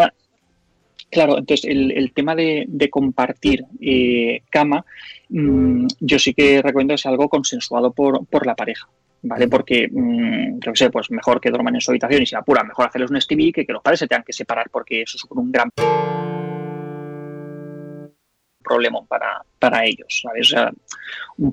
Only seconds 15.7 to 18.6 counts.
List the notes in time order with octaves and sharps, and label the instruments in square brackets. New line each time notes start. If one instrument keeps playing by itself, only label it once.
[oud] D3 F3 A#4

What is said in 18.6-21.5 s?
problema para, para ellos, ¿sabes? O sea, un